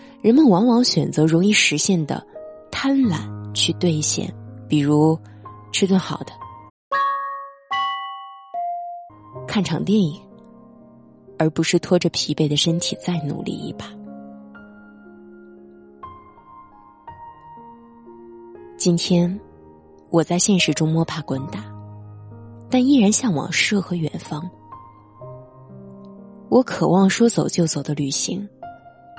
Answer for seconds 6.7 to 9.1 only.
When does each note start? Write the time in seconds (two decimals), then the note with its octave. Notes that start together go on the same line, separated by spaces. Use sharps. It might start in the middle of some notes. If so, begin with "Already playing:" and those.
6.91 C#5 C#6 D#6 G#6 A#6
7.71 G5 C#6 B6 F#7
8.54 F5